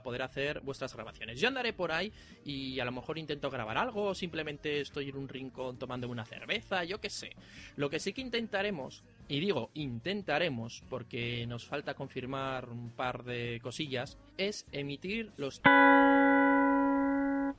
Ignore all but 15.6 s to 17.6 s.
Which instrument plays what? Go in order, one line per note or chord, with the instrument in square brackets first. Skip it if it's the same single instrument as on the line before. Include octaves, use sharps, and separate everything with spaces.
[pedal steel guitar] C#4 B4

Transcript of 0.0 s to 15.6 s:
poder hacer vuestras grabaciones. Yo andaré por ahí y a lo mejor intento grabar algo o simplemente estoy en un rincón tomándome una cerveza, yo qué sé. Lo que sí que intentaremos, y digo intentaremos porque nos falta confirmar un par de cosillas, es emitir los